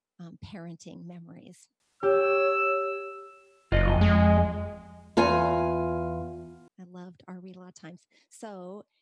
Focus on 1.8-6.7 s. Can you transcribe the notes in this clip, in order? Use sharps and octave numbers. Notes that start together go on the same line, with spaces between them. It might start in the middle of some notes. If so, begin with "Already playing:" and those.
G4 C#5 E6
F#1 F4 D#5
F2 D#5
G#3
E2 F4 G#5